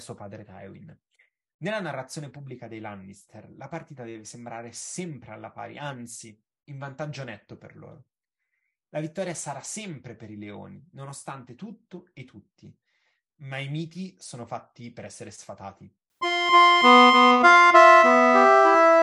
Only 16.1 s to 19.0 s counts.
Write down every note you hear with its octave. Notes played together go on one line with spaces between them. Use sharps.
F4 C6
F4
B3
B3
F4 F5
F4 E5
B3
G4
E4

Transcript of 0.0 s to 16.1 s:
suo padre Tywin. Nella narrazione pubblica dei Lannister, la partita deve sembrare sempre alla pari, anzi, in vantaggio netto per loro. La vittoria sarà sempre per i leoni, nonostante tutto e tutti. Ma i miti sono fatti per essere sfatati